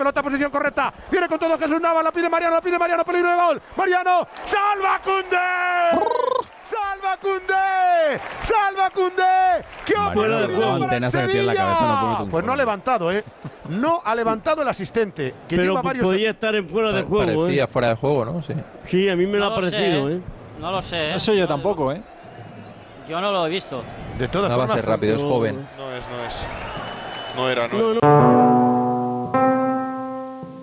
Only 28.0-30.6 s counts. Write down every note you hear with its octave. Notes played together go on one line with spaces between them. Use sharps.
D3
B2
C4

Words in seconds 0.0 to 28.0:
pelota, posición correcta, viene con todo Jesús Nava, la pide Mariano, la pide Mariano, peligro de gol, Mariano, salva Cundé, salva Cundé, salva Cundé, qué Sevilla. Pues no ha levantado, eh. No ha levantado el asistente, que Pero lleva varios podía estar en fuera de juego. Parecía ¿eh? fuera de juego, ¿no? Sí. Sí, a mí me lo No ha lo sé, parecido. ¿eh? ¿eh? No lo sé. Eso yo tampoco, ¿eh? Yo no lo he visto. De todas No va a formas, ser rápido, es joven. No es, no es. No era, no, No, era.